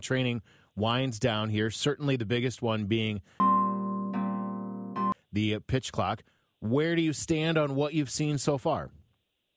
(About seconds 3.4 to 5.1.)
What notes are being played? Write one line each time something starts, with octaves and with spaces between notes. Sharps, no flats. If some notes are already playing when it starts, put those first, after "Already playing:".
Already playing: A#2 G3 C4 C6
A#2 G3 C4
A#2 G3 C6